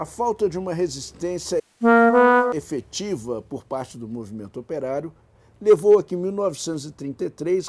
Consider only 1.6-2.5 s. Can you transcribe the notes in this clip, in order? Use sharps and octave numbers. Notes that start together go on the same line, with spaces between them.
A#3
B3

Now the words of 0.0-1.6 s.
falta de uma resistência